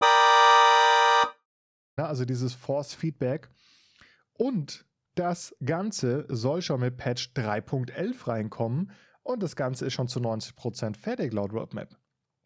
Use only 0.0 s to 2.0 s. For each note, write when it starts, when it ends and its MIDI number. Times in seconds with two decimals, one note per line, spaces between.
0.02 1.23 70
0.02 1.23 74
0.02 1.23 79
0.02 1.23 83
0.02 1.23 86
0.02 1.23 87